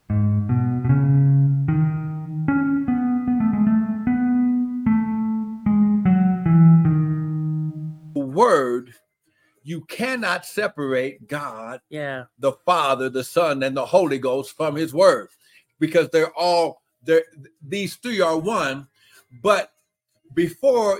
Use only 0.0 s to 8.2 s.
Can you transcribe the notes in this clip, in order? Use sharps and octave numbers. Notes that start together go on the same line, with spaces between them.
G#2
B2
B2
C#3
D#3
C#4
B3
B3
A3
G#3
A3
B3
A3
G#3
F#3
E3
D#3